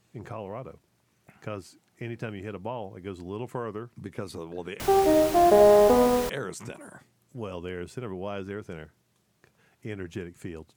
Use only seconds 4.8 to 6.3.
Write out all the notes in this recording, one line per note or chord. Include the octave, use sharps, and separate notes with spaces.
G4
D#4
F4
G#3
B3